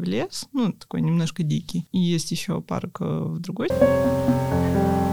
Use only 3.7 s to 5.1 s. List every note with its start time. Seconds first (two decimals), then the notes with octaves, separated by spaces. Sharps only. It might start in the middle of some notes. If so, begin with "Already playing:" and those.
Already playing: F2 C3 G3 C5 C#5
3.81 C3 C#5
4.04 C3
4.28 C3
4.51 F2
4.75 G3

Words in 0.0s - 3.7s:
лес, ну, такой немножко дикий. И есть еще парк э, в другой